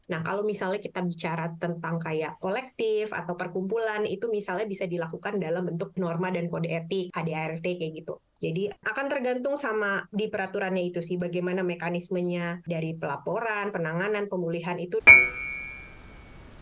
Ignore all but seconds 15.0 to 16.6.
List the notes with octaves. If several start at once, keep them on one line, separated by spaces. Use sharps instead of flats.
C#7 D7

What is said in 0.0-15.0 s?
Nah, kalau misalnya kita bicara tentang kayak kolektif atau perkumpulan itu misalnya bisa dilakukan dalam bentuk norma dan kode etik ADART kayak gitu. Jadi akan tergantung sama di peraturannya itu sih bagaimana mekanismenya dari pelaporan, penanganan, pemulihan itu